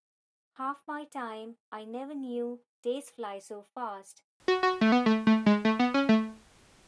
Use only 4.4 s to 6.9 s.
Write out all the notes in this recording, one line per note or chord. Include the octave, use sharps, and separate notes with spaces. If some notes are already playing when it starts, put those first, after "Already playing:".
F#4
F#4
A3
B3
A3
A3
G#3
A3
B3
C#4
A3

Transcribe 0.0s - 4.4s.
Half my time I never knew days fly so fast.